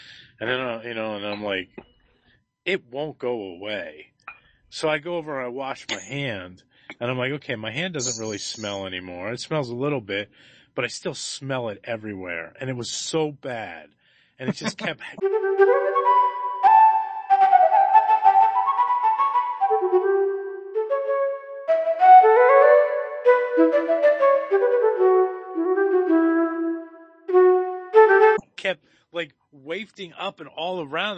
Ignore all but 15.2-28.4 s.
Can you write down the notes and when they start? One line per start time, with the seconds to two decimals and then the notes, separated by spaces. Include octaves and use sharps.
15.22 G4
15.32 A4
15.42 G4
15.58 G4
15.67 B4
15.73 C#5
15.84 D5
15.94 C#6
16.05 B5
16.63 G5
16.67 A5
17.30 G5
17.41 G5
17.52 F#5
17.62 E5
17.72 A5
17.77 G5
17.93 A5
18.08 A5
18.25 G5
18.41 A5
18.55 B5
18.66 C#6
18.77 B5
18.87 B5
19.03 A5
19.18 C#6
19.34 B5
19.61 G5
19.70 A4
19.81 F#4
19.92 F#4
20.02 G4
20.75 A4
20.90 C#5
21.06 C#5
21.68 E5
21.85 E5
22.00 F#5
22.23 A4
22.37 B4
22.49 C#5
22.62 D5
23.25 B4
23.57 E4
23.72 D5
23.88 E5
24.03 D5
24.20 C#5
24.51 G4
24.61 B4
24.71 B4
24.82 A4
24.97 F#4
25.55 E4
25.65 F#4
25.75 G4
25.91 F#4
26.07 E4
27.29 G4
27.32 F#4
27.94 A4
28.08 G4
28.20 A4